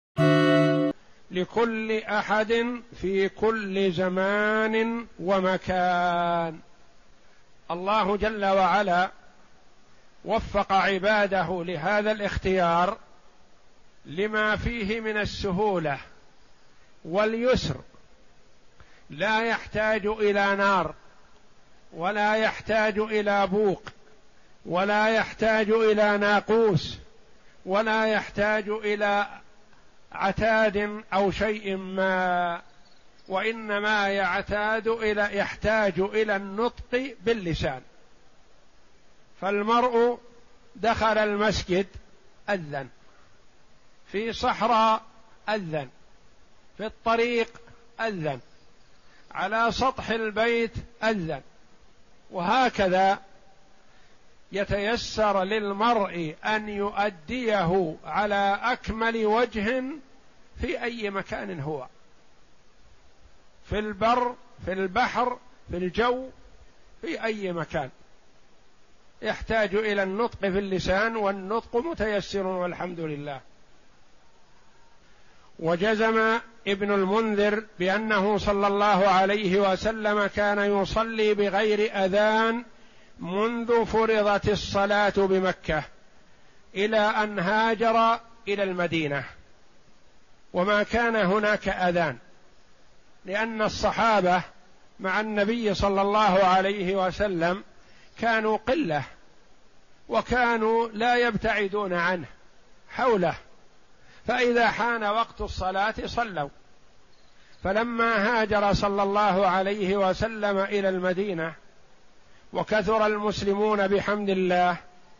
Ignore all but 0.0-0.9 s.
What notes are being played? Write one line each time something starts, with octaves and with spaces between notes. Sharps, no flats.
D#3 D4 F#4 C5 E5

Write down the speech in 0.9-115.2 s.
لكل أحد في كل زمان ومكان. الله جل وعلا وفق عباده لهذا الاختيار لما فيه من السهولة واليسر لا يحتاج إلى نار ولا يحتاج إلى بوق ولا يحتاج إلى ناقوس ولا يحتاج إلى عتاد أو شيء ما وإنما يعتاد إلى يحتاج إلى النطق باللسان. فالمرء دخل المسجد أذن. في صحراء أذن في الطريق أذن على سطح البيت أذن. وهكذا يتيسر للمرء أن يؤديه على أكمل وجه في أي مكان هو. في البر في البحر في الجو في أي مكان. يحتاج إلى النطق في اللسان والنطق متيسر والحمد لله. وجزم ابن المنذر بأنه صلى الله عليه وسلم كان يصلي بغير أذان منذ فرضت الصلاة بمكة إلى أن هاجر إلى المدينة. وما كان هناك أذان لأن الصحابة مع النبي صلى الله عليه وسلم كانوا قلة وكانوا لا يبتعدون عنه حوله. فإذا حان وقت الصلاة صلوا. فلما هاجر صلى الله عليه وسلم إلى المدينة وكثر المسلمون بحمد الله